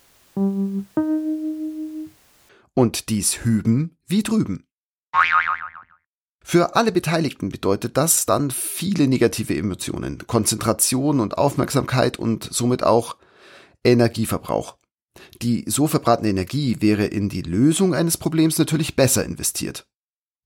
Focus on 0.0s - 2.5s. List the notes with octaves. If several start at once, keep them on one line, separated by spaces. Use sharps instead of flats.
G3
D#4